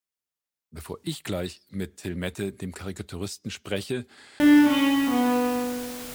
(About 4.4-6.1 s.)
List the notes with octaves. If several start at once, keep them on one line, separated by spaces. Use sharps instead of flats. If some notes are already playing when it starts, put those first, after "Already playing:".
Already playing: D4
C#4
B3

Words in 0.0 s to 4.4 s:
Bevor ich gleich mit Till Mette, dem Karikaturisten, spreche,